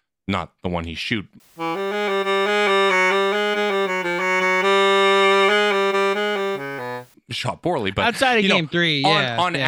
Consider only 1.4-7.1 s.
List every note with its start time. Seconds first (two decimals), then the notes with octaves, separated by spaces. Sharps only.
1.59 E3
1.75 G3
1.92 G#3
2.08 G3
2.24 G3
2.46 G#3
2.67 G3
2.90 F#3
3.11 G3
3.33 G#3
3.55 G#3
3.70 G3
3.87 F#3
4.03 F3
4.19 F#3
4.40 F#3
4.62 G3
5.49 G#3
5.72 G3
5.93 G3
6.15 G#3
6.36 G3
6.57 C#3
6.79 B2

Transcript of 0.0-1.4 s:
not the one he shoot